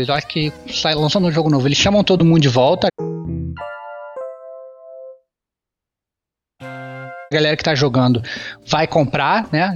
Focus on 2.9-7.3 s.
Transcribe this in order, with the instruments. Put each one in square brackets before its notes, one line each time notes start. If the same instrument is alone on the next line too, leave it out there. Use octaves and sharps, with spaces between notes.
[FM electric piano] E3 G#4 A#4
E2 C3 E3
D5 F5 A5 B5 F6
C5 E5
[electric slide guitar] C3 [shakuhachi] C5 [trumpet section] F5